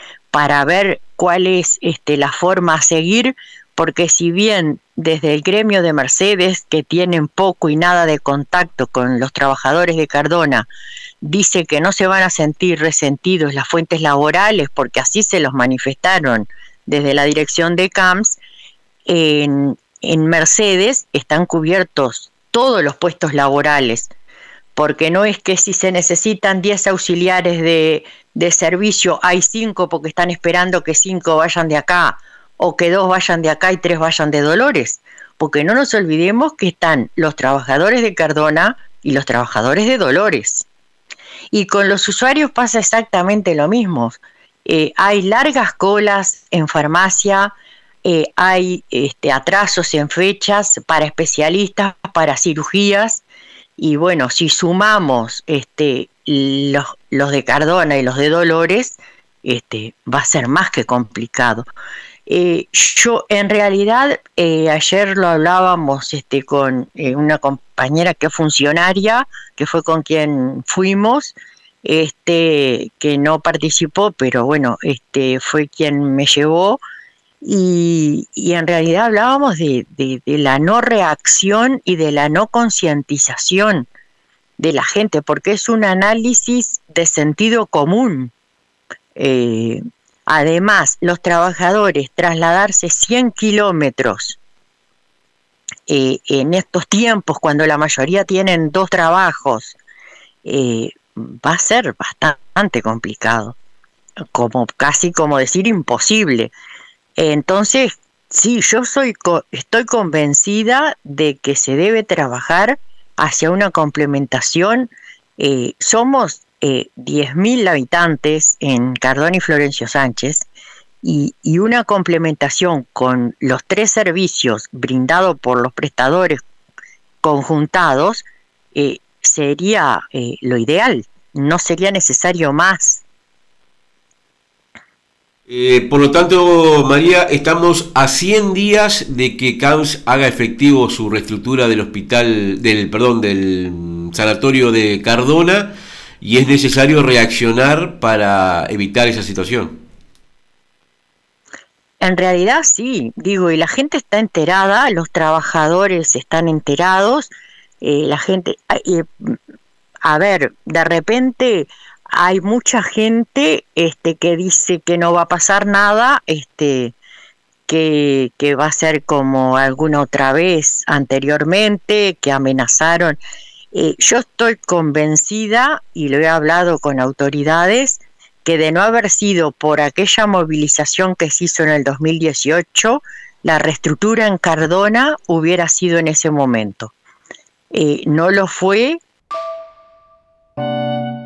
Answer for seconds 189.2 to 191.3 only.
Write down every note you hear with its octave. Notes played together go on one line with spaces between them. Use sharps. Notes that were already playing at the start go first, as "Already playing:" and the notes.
E5 D6
C3 A#3 D4 F#5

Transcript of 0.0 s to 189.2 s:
para ver cuál es este, la forma a seguir, porque si bien desde el gremio de Mercedes, que tienen poco y nada de contacto con los trabajadores de Cardona, dice que no se van a sentir resentidos las fuentes laborales, porque así se los manifestaron desde la dirección de CAMS, en, en Mercedes están cubiertos todos los puestos laborales, porque no es que si se necesitan 10 auxiliares de, de servicio, hay 5 porque están esperando que 5 vayan de acá o que dos vayan de acá y tres vayan de Dolores, porque no nos olvidemos que están los trabajadores de Cardona y los trabajadores de Dolores. Y con los usuarios pasa exactamente lo mismo. Eh, hay largas colas en farmacia, eh, hay este, atrasos en fechas para especialistas, para cirugías, y bueno, si sumamos este, los, los de Cardona y los de Dolores, este, va a ser más que complicado. Eh, yo en realidad eh, ayer lo hablábamos este, con eh, una compañera que es funcionaria, que fue con quien fuimos, este, que no participó, pero bueno, este, fue quien me llevó. Y, en realidad hablábamos de, la no reacción y de la no concientización de la gente, porque es un análisis de sentido común. Además, los trabajadores trasladarse 100 kilómetros eh, en estos tiempos, cuando la mayoría tienen dos trabajos, eh, va a ser bastante complicado, como casi como decir imposible. Entonces, sí, yo soy estoy convencida de que se debe trabajar hacia una complementación. Eh, somos eh, 10.000 habitantes en Cardón y Florencio Sánchez y, una complementación con los tres servicios brindados por los prestadores conjuntados eh, sería eh, lo ideal, no sería necesario más. Eh, por lo tanto, María, estamos a 100 días de que CAMS haga efectivo su reestructura del hospital, del, perdón, del sanatorio de Cardona y es necesario reaccionar para evitar esa situación. En realidad sí, digo, y la gente está enterada, los trabajadores están enterados, eh, la gente, eh, a ver, de repente hay mucha gente este, que dice que no va a pasar nada, este, que, que va a ser como alguna otra vez anteriormente, que amenazaron. Eh, yo estoy convencida, y lo he hablado con autoridades, que de no haber sido por aquella movilización que se hizo en el 2018, la reestructura en Cardona hubiera sido en ese momento. Eh, no lo fue